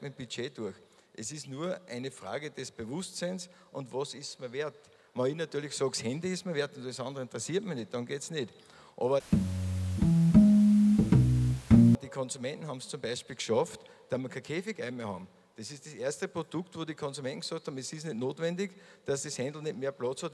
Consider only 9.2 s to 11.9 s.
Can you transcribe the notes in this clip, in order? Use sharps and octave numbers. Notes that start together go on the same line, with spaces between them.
F#2
E3
G#3 C4
A1
B1
A#2 F3